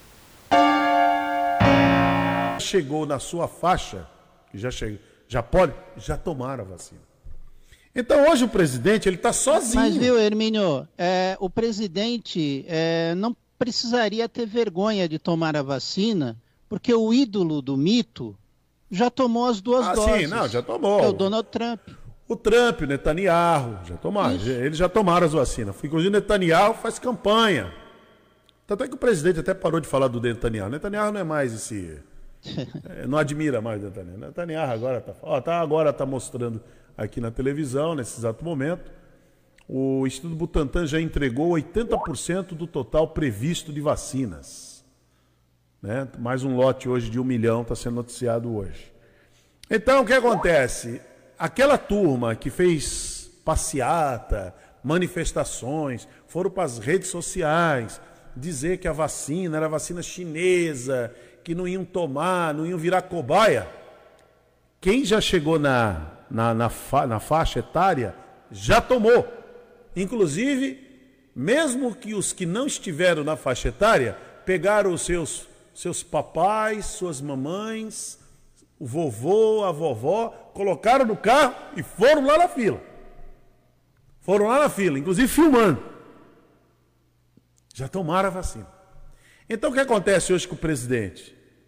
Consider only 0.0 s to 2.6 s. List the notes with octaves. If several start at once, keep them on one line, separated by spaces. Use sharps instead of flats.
D4 C#5 F5 G5
A#1 C#4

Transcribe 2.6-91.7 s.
chegou na sua faixa, que já chegou, já pode, já tomaram a vacina. Então hoje o presidente ele está sozinho. Mas viu, Hermínio, é, o presidente é, não precisaria ter vergonha de tomar a vacina, porque o ídolo do mito já tomou as duas ah, doses. Sim, não, já tomou. é o Donald Trump. O Trump, o Netanyahu, já tomaram. Isso. Eles já tomaram as vacinas. Inclusive o Netanyahu faz campanha. Tanto é que o presidente até parou de falar do Netanyahu. Netanyahu não é mais esse. é, não admira mais o Netanyahu. Netanyahu agora está. Ó, tá, agora está mostrando aqui na televisão, nesse exato momento. O Instituto Butantan já entregou 80% do total previsto de vacinas. Né? Mais um lote hoje de um milhão está sendo noticiado hoje. Então, o que acontece? Aquela turma que fez passeata, manifestações, foram para as redes sociais dizer que a vacina era vacina chinesa, que não iam tomar, não iam virar cobaia. Quem já chegou na, na, na, fa, na faixa etária já tomou. Inclusive, mesmo que os que não estiveram na faixa etária, pegaram os seus, seus papais, suas mamães, o vovô, a vovó, colocaram no carro e foram lá na fila. Foram lá na fila, inclusive filmando. Já tomaram a vacina. Então o que acontece hoje com o presidente?